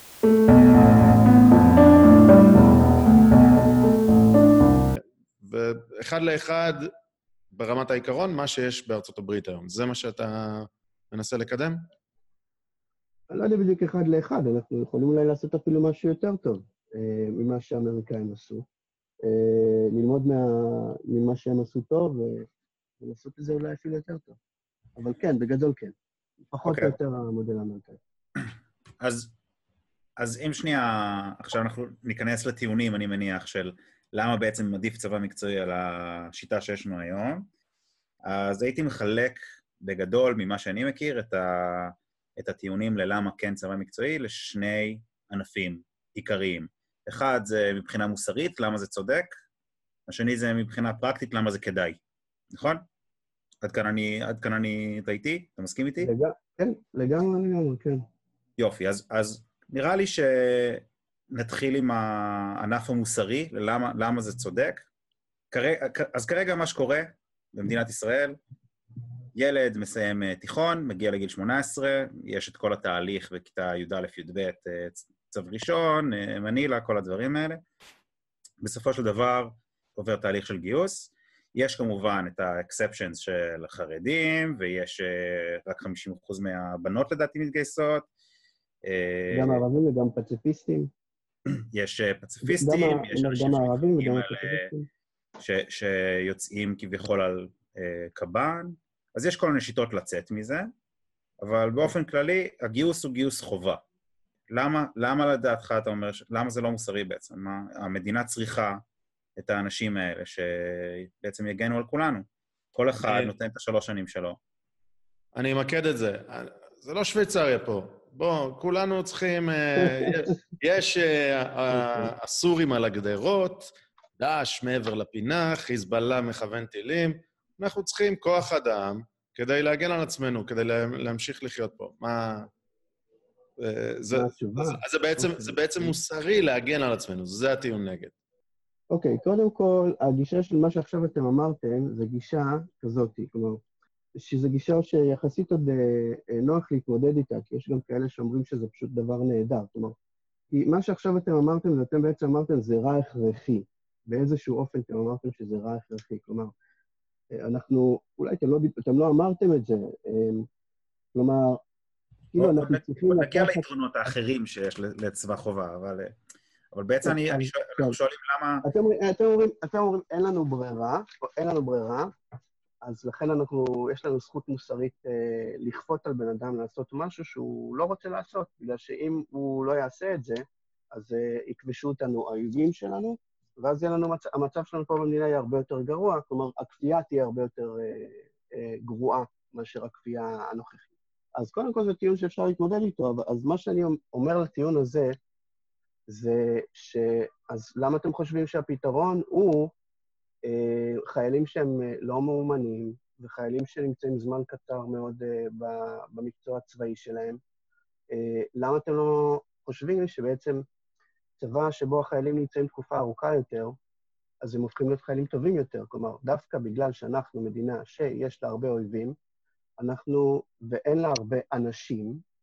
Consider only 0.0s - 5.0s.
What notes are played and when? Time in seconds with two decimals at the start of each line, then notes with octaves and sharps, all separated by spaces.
0.23 A3
0.48 B1
0.74 A1
1.00 A1
1.26 B3
1.51 F2
1.77 D4
2.04 A2
2.29 G3
2.54 E1
2.81 B3
3.06 D2
3.31 B1
3.57 B1
3.83 A3
4.08 A1
4.34 D4
4.60 C2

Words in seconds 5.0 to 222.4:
ואחד לאחד, ברמת העיקרון, מה שיש בארצות הברית היום. זה מה שאתה מנסה לקדם? אני לא יודע בדיוק אחד לאחד, אנחנו יכולים אולי לעשות אפילו משהו יותר טוב אה, ממה שהאמריקאים עשו. אה, ללמוד מה, ממה שהם עשו טוב, ולעשות את זה אולי אפילו יותר טוב. אבל כן, בגדול כן. פחות okay. או אוקיי. יותר המודל האמריקאי. אז, אז אם שנייה, עכשיו אנחנו ניכנס לטיעונים, אני מניח, של למה בעצם עדיף צבא מקצועי על השיטה שיש לנו היום, אז הייתי מחלק בגדול, ממה שאני מכיר, את, ה, את הטיעונים ללמה כן צבא מקצועי לשני ענפים עיקריים. אחד זה מבחינה מוסרית, למה זה צודק, השני זה מבחינה פרקטית, למה זה כדאי, נכון? עד כאן אני, עד כאן אני, אתה איתי? אתה מסכים איתי? לג... כן, לגמרי, לגמרי, כן. יופי, אז, אז נראה לי שנתחיל עם הענף המוסרי, למה, למה זה צודק. כרגע, אז כרגע מה שקורה במדינת ישראל, ילד מסיים אה, תיכון, מגיע לגיל 18, יש את כל התהליך בכיתה י"א-י"ב, אה, צו ראשון, אה, מנילה, כל הדברים האלה. בסופו של דבר עובר תהליך של גיוס, יש כמובן את ה-exceptions של החרדים, ויש uh, רק 50% מהבנות לדעתי מתגייסות. אה, גם ערבים וגם פציפיסטים. יש אה, פציפיסטים, יש אנשים גם ערבים וגם פציפיסטים. ש, שיוצאים כביכול על קב"ן, אז יש כל מיני שיטות לצאת מזה, אבל באופן כללי, הגיוס הוא גיוס חובה. למה, למה לדעתך אתה אומר, למה זה לא מוסרי בעצם? מה, המדינה צריכה את האנשים האלה, שבעצם יגנו על כולנו. כל אחד אני... נותן את השלוש שנים שלו. אני אמקד את זה. זה לא שוויצריה פה. בוא, כולנו צריכים... אה, יש אה, הסורים על הגדרות, דאעש מעבר לפינה, חיזבאללה מכוון טילים. אנחנו צריכים כוח אדם כדי להגן על עצמנו, כדי להמשיך לחיות פה. מה... אה, זה, זה, זה, בעצם, זה בעצם מוסרי להגן על עצמנו, זה הטיעון נגד. אוקיי, קודם כל, הגישה של מה שעכשיו אתם אמרתם, זה גישה כזאת, כלומר, שזו גישה שיחסית עוד אה, אה, נוח להתמודד איתה, כי יש גם כאלה שאומרים שזה פשוט דבר נהדר. כלומר, כי מה שעכשיו אתם אמרתם, זה אתם בעצם אמרתם, זה רע הכרחי. באיזשהו אופן אתם אמרתם שזה רע הכרחי. כלומר, אנחנו, אולי אתם לא, אתם לא אמרתם את זה, כלומר, כאילו אנחנו צריכים. נגיע ליתרונות האחרים שיש לצבא חובה, אבל... אבל בעצם אני, אני שואל, אנחנו שואלים למה... אתם אומרים, אתם אומרים, אין לנו ברירה, אין לנו ברירה, אז לכן אנחנו, יש לנו זכות מוסרית אה, לכפות על בן אדם לעשות משהו שהוא לא רוצה לעשות, בגלל שאם הוא לא יעשה את זה, אז אה, יכבשו אותנו האויבים שלנו, ואז יהיה לנו, מצ... המצב שלנו פה במדינה יהיה הרבה יותר גרוע, כלומר, הכפייה תהיה הרבה יותר אה, אה, גרועה מאשר הכפייה הנוכחית. אז קודם כל זה טיעון שאפשר להתמודד איתו, אבל אז מה שאני אומר לטיעון הזה, זה ש... אז למה אתם חושבים שהפתרון הוא אה, חיילים שהם אה, לא מאומנים, וחיילים שנמצאים זמן קצר מאוד אה, במקצוע הצבאי שלהם, אה, למה אתם לא חושבים שבעצם צבא שבו החיילים נמצאים תקופה ארוכה יותר, אז הם הופכים להיות חיילים טובים יותר. כלומר, דווקא בגלל שאנחנו מדינה שיש לה הרבה אויבים, אנחנו, ואין לה הרבה אנשים,